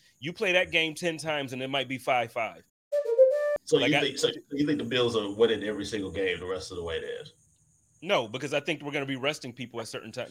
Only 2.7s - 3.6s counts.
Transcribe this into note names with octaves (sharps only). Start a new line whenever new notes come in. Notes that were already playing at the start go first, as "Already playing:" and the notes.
D5
A#4
C5
D5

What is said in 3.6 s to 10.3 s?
So, like you, think, I, so you think the Bills are winning every single game the rest of the way there? No, because I think we're going to be resting people at certain times.